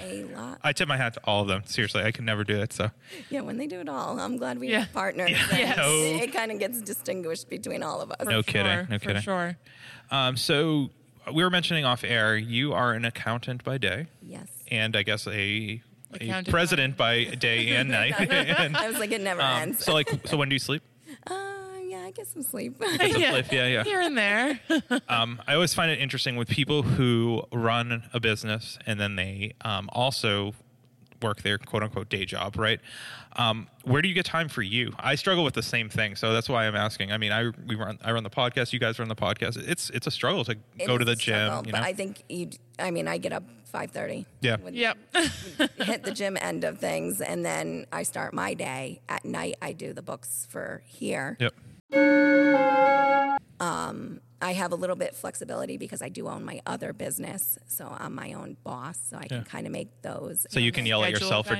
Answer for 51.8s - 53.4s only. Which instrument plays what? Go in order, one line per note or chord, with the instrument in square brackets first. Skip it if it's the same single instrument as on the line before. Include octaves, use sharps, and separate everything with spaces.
[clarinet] D4 [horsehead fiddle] C#5
[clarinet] C#4 [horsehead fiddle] C5
[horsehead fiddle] C#5